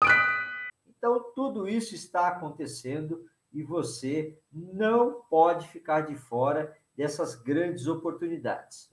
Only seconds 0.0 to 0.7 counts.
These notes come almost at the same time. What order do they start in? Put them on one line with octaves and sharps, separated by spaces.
D#6 D7 F#6 B6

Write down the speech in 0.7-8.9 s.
Então, tudo isso está acontecendo e você não pode ficar de fora dessas grandes oportunidades,